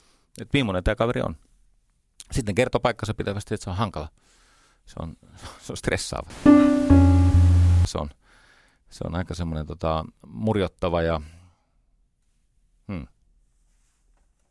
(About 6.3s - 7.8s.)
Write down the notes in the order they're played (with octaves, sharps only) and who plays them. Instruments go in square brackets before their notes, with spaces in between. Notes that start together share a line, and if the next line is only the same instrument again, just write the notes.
[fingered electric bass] C4 [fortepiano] D4
[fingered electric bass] F2 [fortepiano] C#4
[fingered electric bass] F2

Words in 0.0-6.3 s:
Että millainen tämä kaveri on. Sitten kertoi paikkansa pitävästi, että se on hankala. Se on, se on stressaava,